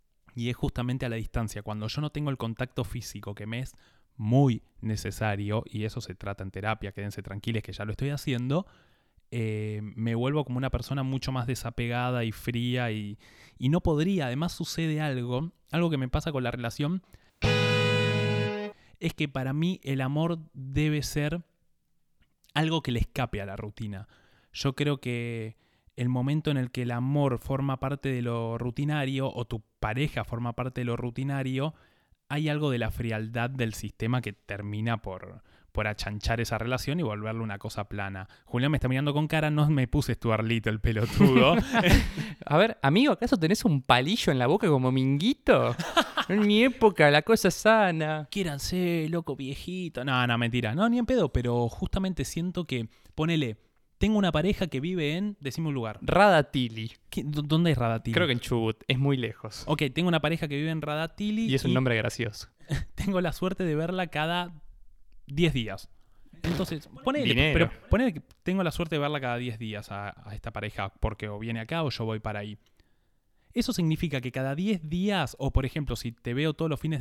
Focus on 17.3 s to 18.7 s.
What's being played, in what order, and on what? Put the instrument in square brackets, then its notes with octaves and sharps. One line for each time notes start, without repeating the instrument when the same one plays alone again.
[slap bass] A2 D#3 E3 [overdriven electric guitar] G#3 [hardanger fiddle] B4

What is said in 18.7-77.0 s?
es que para mí el amor debe ser algo que le escape a la rutina. Yo creo que el momento en el que el amor forma parte de lo rutinario o tu pareja forma parte de lo rutinario, hay algo de la frialdad del sistema que termina por, por achanchar esa relación y volverle una cosa plana. Julián me está mirando con cara, no me puse Stuart Little, pelotudo. A ver, amigo, ¿acaso tenés un palillo en la boca como minguito? En mi época, la cosa es sana. Quiéranse, loco viejito. No, no, mentira. No, ni en pedo, pero justamente siento que, ponele, tengo una pareja que vive en, decime un lugar. Radatili. ¿Qué- dó- ¿Dónde es Radatili? Creo que en Chubut, es muy lejos. Ok, tengo una pareja que vive en Radatili Y es un nombre gracioso. tengo la suerte de verla cada 10 días. Entonces, ponele, Dinero. pero ponele que tengo la suerte de verla cada 10 días a, a esta pareja, porque o viene acá o yo voy para ahí. Eso significa que cada 10 días, o por ejemplo, si te veo todos los fines